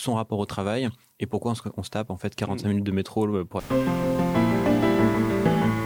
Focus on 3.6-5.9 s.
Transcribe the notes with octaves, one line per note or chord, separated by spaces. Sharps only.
C3 C5
F3
C3
F3
A#2 E4
G3
A#2 D4
G3 E4
A2 E4
A2
G3
E3
A2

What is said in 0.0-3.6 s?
son rapport au travail et pourquoi on se, on se tape en fait 45 minutes de métro euh, pour